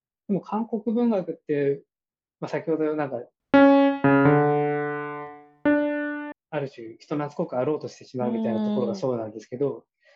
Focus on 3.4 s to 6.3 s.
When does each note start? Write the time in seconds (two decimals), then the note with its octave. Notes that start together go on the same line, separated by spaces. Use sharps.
3.54 C#4
4.04 C#3
4.25 D3
5.65 D4